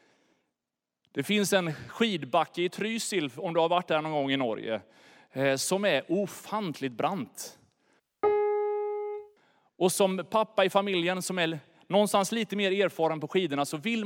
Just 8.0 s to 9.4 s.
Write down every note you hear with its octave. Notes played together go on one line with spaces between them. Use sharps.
G#4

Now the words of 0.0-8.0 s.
Det finns en skidbacke i Trysil, om du har varit där någon gång i Norge, eh, som är ofantligt brant.